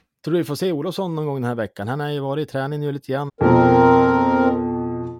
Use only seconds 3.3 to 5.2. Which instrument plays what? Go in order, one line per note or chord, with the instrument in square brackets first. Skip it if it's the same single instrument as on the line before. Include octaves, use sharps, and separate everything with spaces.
[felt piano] F2 B2 [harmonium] C4 A#4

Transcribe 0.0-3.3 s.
Tror du vi får se Olofsson någon gång den här veckan? Han har ju varit i träning nu lite grann.